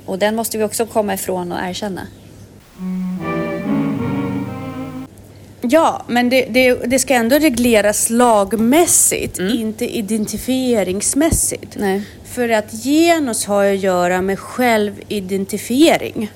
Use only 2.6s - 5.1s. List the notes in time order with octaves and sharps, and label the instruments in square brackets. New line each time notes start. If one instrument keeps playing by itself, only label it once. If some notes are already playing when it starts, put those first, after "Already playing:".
[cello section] F#3
F2 E3 A#3 G4 D5
D#3 G#3 A3 C#4 D4
G2 B2 D3 C#4 A#4
D#3 C4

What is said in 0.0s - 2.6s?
Och den måste vi också komma ifrån och erkänna.